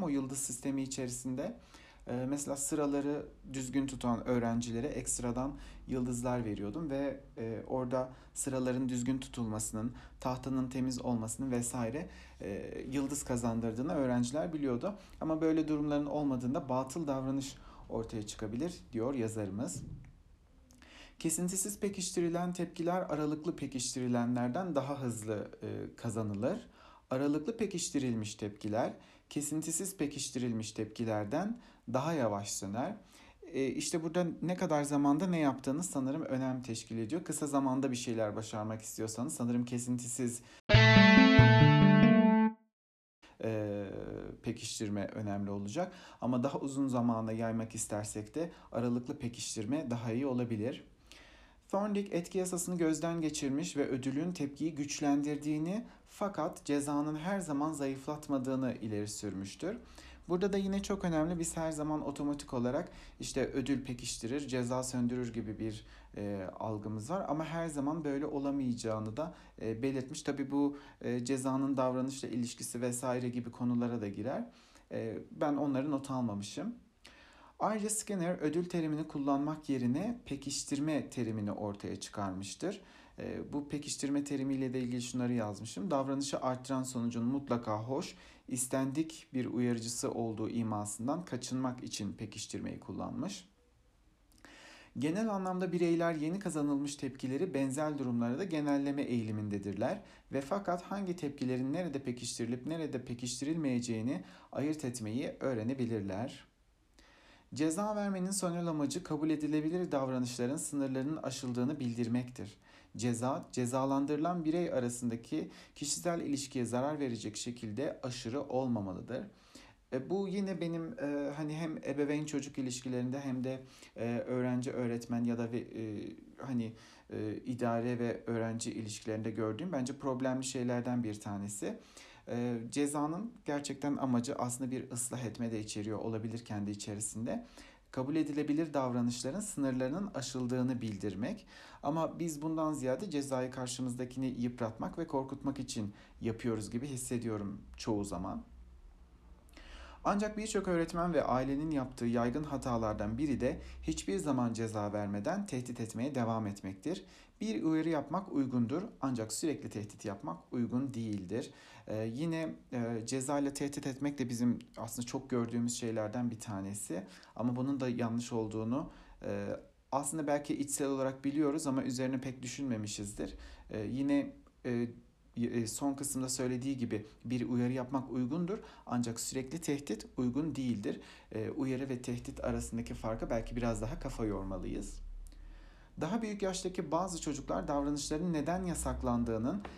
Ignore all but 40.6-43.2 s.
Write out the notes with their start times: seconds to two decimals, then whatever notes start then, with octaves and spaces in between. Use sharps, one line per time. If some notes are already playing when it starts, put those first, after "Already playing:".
40.70 G#3
40.74 A#2 A3
40.96 G3
41.17 C4
41.38 A#2
41.60 D3
41.81 G3
42.03 A#3